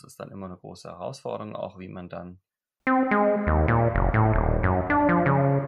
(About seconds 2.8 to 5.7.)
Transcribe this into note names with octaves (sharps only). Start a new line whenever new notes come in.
C4
G#3
D#2
A#2
F#1
A2
D#1
F#2
D4
F3
C#3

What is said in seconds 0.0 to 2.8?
ist dann immer eine große Herausforderung, auch wie man dann